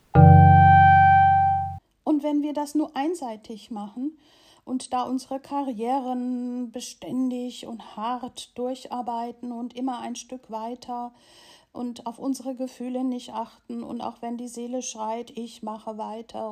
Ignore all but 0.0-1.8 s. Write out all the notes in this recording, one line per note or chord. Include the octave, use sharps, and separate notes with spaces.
F#2 C#3 E3 G5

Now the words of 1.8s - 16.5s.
Und wenn wir das nur einseitig machen und da unsere Karrieren beständig und hart durcharbeiten und immer ein Stück weiter und auf unsere Gefühle nicht achten und auch wenn die Seele schreit, ich mache weiter